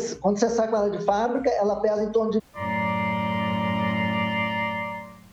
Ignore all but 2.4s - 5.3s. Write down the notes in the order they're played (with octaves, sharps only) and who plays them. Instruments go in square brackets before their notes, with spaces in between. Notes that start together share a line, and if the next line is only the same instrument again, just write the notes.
[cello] F#2 A2 [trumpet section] D5 A#5 C6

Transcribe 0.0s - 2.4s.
quando você sai com ela de fábrica, ela pesa em torno de